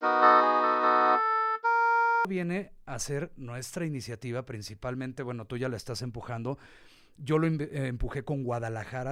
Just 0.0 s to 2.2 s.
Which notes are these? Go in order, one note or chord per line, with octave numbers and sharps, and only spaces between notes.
B3 D#4 F#4 A#4
A4
G#4
A4
A4
A#4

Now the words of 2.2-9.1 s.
viene a ser nuestra iniciativa principalmente, bueno, tú ya la estás empujando yo lo eh, empujé con Guadalajara,